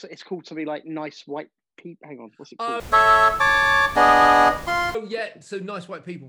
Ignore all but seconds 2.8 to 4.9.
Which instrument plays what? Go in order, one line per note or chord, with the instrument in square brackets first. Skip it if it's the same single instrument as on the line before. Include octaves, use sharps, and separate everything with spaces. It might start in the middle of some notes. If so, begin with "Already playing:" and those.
[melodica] A4 C#5 E5
C#5 A5 D6
B3 D4 G#4 D#5
F4 C6